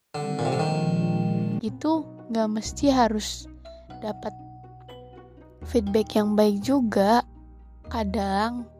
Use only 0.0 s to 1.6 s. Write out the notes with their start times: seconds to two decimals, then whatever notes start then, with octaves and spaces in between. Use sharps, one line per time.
0.15 D3 D#3 G3 C4 G4
0.39 A#2
0.45 C3
0.52 D3
0.59 A#2 D#3 F3 G#3 D4